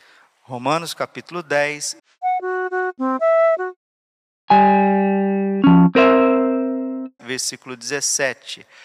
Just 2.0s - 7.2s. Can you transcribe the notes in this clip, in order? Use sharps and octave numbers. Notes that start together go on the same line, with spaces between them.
F#5
F#4
F#4
C4
E5
F#4
G3 G#5
F3 C#4
C4 A#4 C5 E5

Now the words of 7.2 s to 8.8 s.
versículo 17.